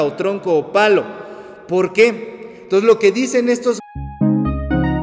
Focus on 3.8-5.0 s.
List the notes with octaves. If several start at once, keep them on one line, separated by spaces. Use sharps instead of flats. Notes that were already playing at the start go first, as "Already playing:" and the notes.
Already playing: G#5
C#2
C#3 G#3 C4 D#4
C#2 D#5
C#3 F3 C4 D#4 F#5
A#5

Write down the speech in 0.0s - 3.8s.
o tronco o palo? ¿Por qué? Entonces lo que dicen estos